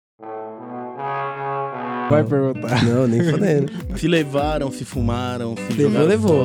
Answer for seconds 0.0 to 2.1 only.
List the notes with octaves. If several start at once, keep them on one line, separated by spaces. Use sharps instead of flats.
A2
B2
C#3
C#3
B2